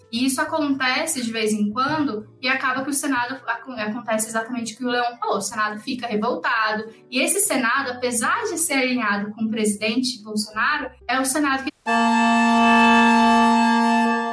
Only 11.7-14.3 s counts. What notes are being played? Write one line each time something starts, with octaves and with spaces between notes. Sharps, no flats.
A#3 A5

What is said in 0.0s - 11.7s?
E isso acontece de vez em quando e acaba que o Senado acontece exatamente o que o Leão falou, o Senado fica revoltado. E esse Senado, apesar de ser alinhado com o presidente Bolsonaro, é o Senado que